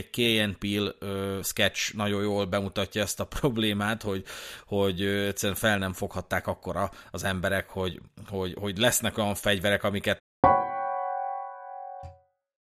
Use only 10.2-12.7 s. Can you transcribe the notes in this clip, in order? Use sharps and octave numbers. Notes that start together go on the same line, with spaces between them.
C#5 F#5 G5 B5 C#6